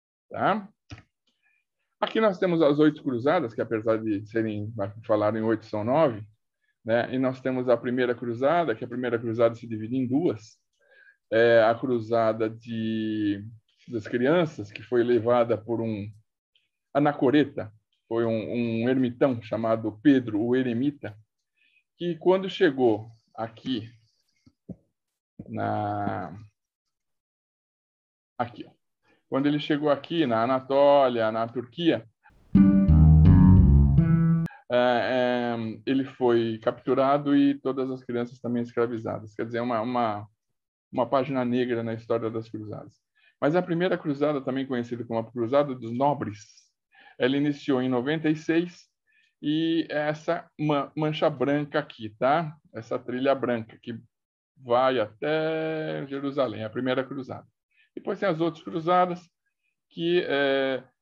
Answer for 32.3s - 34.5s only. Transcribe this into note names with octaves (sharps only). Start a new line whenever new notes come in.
G3 D4
D#2
G1 F#2
C#2
E3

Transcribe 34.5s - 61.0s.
é, é, ele foi capturado e todas as crianças também escravizadas. Quer dizer, uma, uma, uma página negra na história das cruzadas. Mas a primeira cruzada, também conhecida como a Cruzada dos Nobres, ela iniciou em 96 e essa mancha branca aqui, tá? Essa trilha branca que vai até Jerusalém, a primeira cruzada. Depois tem as outras cruzadas que é,